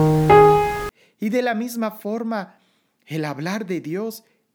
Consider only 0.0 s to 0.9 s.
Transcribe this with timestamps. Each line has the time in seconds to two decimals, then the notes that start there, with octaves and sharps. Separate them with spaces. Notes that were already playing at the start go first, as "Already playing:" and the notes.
Already playing: D#3
0.30 G#4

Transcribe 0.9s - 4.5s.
Y de la misma forma, el hablar de Dios